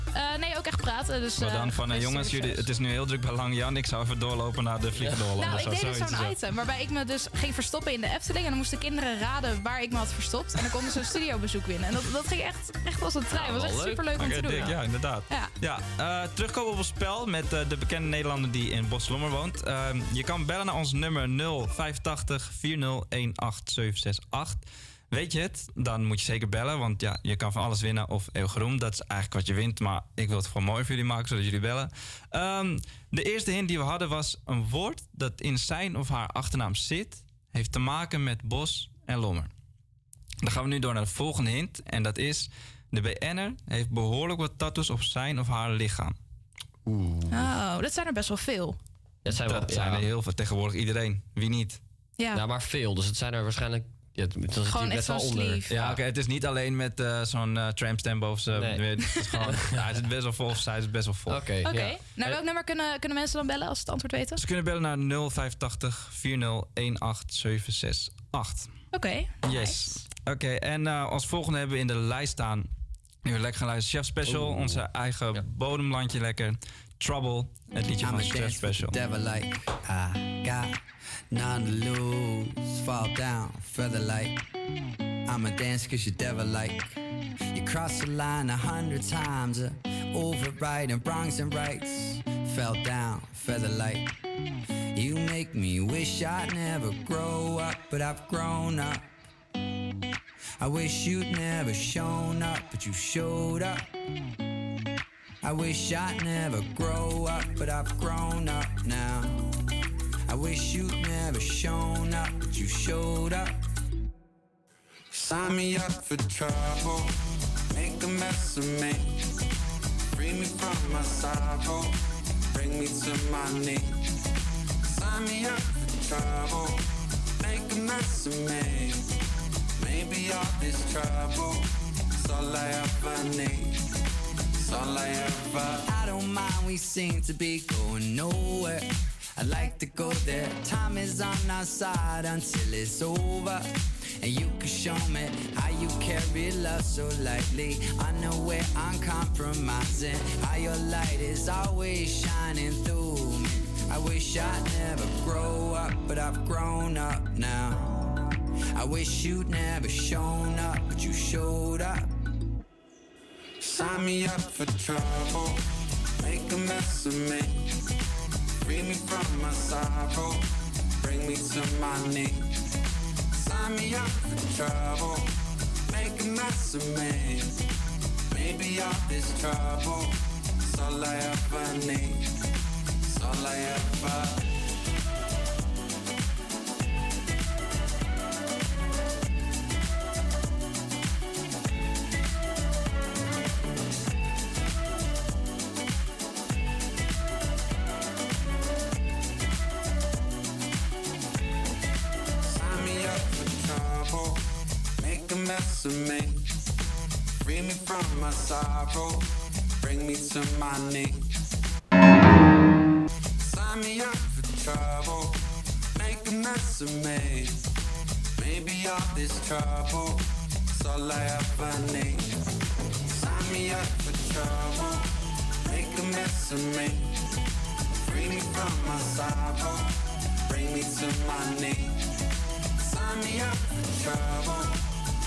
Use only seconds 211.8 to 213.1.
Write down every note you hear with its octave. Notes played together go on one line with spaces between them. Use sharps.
F#2
F#2
G2
E2
D#3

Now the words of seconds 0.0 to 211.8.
Eh, nee, ook echt praten. Dus, Maar dan van, eh, jongens, jullie, het is nu heel druk bij Lang Jan. Ik zou even doorlopen naar de Vliegendoorland. Nou, ik deed dus zo'n ja. item waarbij ik me dus ging verstoppen in de Efteling. En dan moesten kinderen raden waar ik me had verstopt. En dan konden ze een studiobezoek winnen. En dat, dat ging echt, echt als een trein. Het was echt super leuk om te doen. dik, ja, inderdaad. Ja. Ja, eh, terugkomen op het spel met eh, de bekende Nederlander die in Boslommer woont. Ehm, je kan bellen naar ons nummer 085 4018768. Weet je het? Dan moet je zeker bellen, want ja, je kan van alles winnen of eeuwig roem. Dat is eigenlijk wat je wint, maar ik wil het gewoon mooi voor jullie maken, zodat jullie bellen. Ehm, de eerste hint die we hadden was een woord dat in zijn of haar achternaam zit, heeft te maken met bos en lommer. Dan gaan we nu door naar de volgende hint. En dat is... De BN'er heeft behoorlijk wat tattoos op zijn of haar lichaam. Oh, dat zijn er best wel veel. Dat zijn, wel, Dat zijn ja. er heel veel. Tegenwoordig iedereen. Wie niet? Ja. Ja, maar veel. Dus het zijn er waarschijnlijk... Ja, het- dan zit Gewoon echt best wel zo'n onder. sleeve. Ja, oké. het is niet alleen met eh, zo'n trampstamp boven ze. Nee. Het is gewoon, ja, het is best wel vol. Of zij is best wel vol. Oké. Oké. ja. Naar welk nummer kunnen, kunnen mensen dan bellen als ze het antwoord weten? Ze kunnen bellen naar 085 4018768. Oké. Yes. Oké, en eh, als volgende hebben we in de lijst staan... Nu lekker gaan luisteren. Chef Special, onze eigen bodemlandje lekker. Trouble, het liedje van I'ma Chef Special. devil like I got none to lose. Fall down, feather like. I'ma dance cause you devil like. You crossed the line a hundred times uh, Overriding wrongs and rights. Fell down, feather like. You make me wish I'd never grow up But I've grown up. I wish you'd never shown up But you showed up. I wish I'd never grow up, but I've grown up now. I wish you'd never shown up, but you showed up. Sign me up for trouble, make a mess of me. Free me from my sorrow, bring me to my knees. Sign me up for trouble, make a mess of me. Maybe all this trouble is all I ever need. It's all I ever I don't mind, we seem to be going nowhere. I like to go there. Time is on our side until it's over. And you can show me how you carry love so lightly. I know where I'm compromising. How your light is always shining through me. I wish I'd never grow up, but I've grown up now. I wish you'd never shown up, but you showed up. Sign me up for trouble, make a mess of me. Free me from my sorrow, bring me to my knees. Sign me up for trouble, make a mess of me. Maybe all this trouble is all I ever need. It's all I ever make a mess of me. Free me from my sorrow, bring me to my knees.